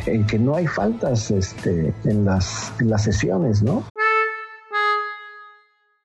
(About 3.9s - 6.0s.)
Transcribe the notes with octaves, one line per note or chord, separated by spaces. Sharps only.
A4
G#4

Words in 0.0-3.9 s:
que no hay faltas este, en, las, sesiones, ¿no?